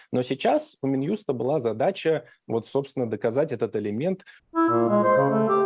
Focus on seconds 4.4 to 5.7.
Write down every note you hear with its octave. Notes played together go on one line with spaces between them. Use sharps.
E4
A#2
G#3
C5
C#3
A3
G4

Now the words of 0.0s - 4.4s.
Но сейчас у Минюста была задача вот, собственно, доказать этот элемент